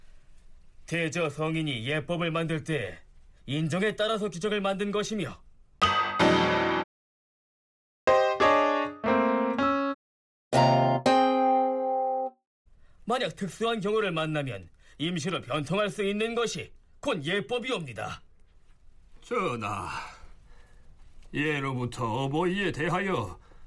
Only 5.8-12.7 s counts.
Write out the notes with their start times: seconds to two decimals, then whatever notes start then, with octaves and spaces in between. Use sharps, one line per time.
5.82 G1 D#6 F#7
6.19 F2 B2 E3 F#3 G#3 D4
8.07 G4 C5 D#5
8.40 D4 G#4 C#5 D#5 A5
9.04 A3 A#3 C4
9.58 C#4 E6
10.53 D#2 C3 F4 A#5
11.06 C4 G#4 G5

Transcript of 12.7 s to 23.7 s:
만약 특수한 경우를 만나면 임시로 변통할 수 있는 것이 곧 예법이옵니다. 전하, 예로부터 어버이에 대하여